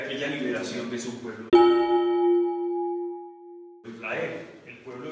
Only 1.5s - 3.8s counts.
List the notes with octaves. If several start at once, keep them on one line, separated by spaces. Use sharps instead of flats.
F4 G#5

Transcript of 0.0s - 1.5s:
aquella liberación de su pueblo